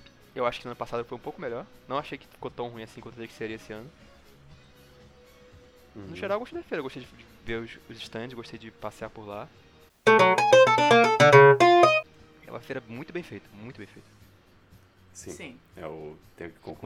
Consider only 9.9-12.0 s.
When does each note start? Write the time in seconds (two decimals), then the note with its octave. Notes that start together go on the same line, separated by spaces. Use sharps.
10.07 A3
10.19 F#3
10.38 G#5
10.53 C5
10.67 A4
10.78 D4
10.91 A#3
11.04 A4
11.20 D3
11.33 C#3
11.60 F4
11.83 D#5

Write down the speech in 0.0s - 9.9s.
eu acho que no ano passado foi um pouco melhor. Não achei que ficou tão ruim assim quanto eu que seria esse ano. Uhum. No geral, eu gostei da feira, gostei de ver os, os stands, gostei de passear por lá.